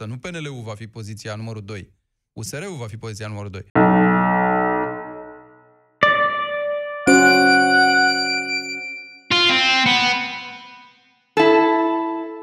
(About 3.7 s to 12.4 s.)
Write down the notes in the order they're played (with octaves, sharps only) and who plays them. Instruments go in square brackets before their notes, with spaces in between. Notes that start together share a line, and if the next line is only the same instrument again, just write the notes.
[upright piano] B1
[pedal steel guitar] D5
[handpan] C#4 F#4 C5 [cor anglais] F#5 [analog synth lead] D7
[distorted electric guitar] F4
C4
B3
[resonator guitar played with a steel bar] E4 A4